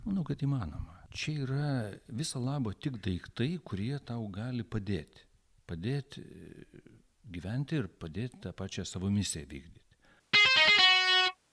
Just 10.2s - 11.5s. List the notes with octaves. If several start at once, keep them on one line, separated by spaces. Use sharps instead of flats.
G#4
C5
D#4
G#4
F#4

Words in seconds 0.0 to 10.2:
manau, kad įmanoma. Čia yra viso labo tik daiktai, kurie tau gali padėti. Padėti gyventi ir padėti tą pačią savo misiją vykdyti.